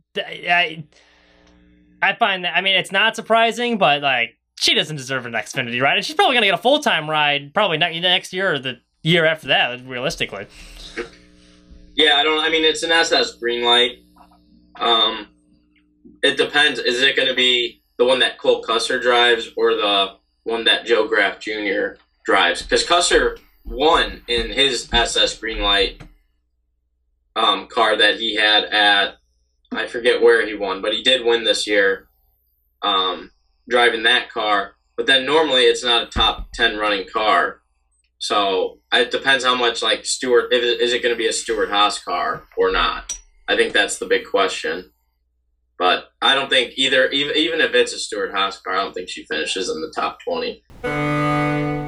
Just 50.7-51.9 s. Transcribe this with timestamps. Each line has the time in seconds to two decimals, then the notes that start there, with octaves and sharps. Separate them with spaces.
50.84 D3 B3